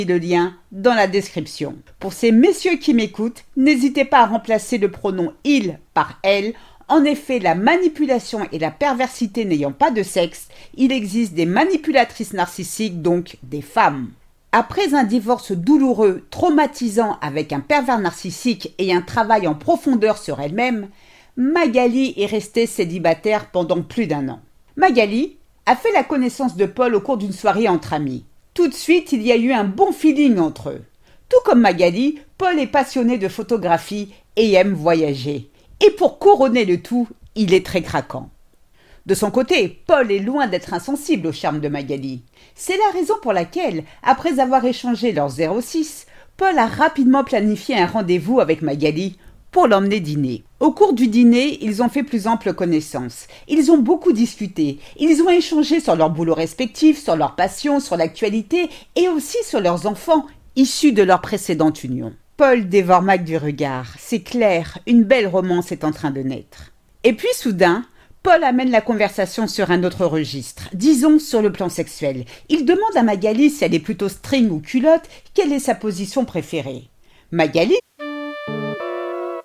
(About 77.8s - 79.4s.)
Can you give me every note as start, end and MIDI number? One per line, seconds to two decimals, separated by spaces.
77.99 78.30 62
77.99 79.12 74
78.48 78.73 50
78.48 78.73 57
78.48 78.78 68
78.80 79.36 65
78.80 79.40 71
78.80 79.40 73
78.80 79.40 76